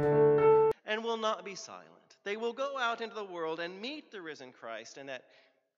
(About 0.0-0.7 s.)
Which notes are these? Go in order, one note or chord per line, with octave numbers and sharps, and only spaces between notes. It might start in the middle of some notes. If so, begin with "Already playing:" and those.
Already playing: D3
A3
A4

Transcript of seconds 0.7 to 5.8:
and will not be silent. They will go out into the world and meet the risen Christ, and that